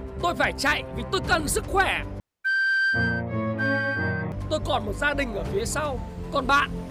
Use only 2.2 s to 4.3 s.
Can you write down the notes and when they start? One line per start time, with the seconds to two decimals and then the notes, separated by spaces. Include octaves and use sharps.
2.45 G6
2.94 F2 A#2
3.28 A2 C#5
3.59 C#4 G6
3.96 F#2 A#2 D#3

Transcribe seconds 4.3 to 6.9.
Tôi còn một gia đình ở phía sau. Còn bạn,